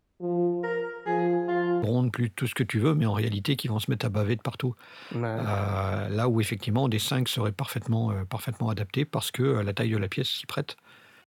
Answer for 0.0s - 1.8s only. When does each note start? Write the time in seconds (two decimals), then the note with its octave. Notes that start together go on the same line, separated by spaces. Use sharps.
0.20 F3
0.63 A#4
1.06 F3 G#4
1.48 F3 F4